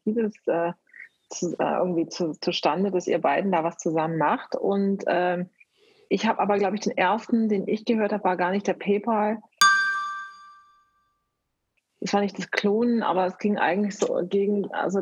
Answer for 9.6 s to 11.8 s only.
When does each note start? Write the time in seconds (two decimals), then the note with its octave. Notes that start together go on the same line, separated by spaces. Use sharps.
9.61 D6 G6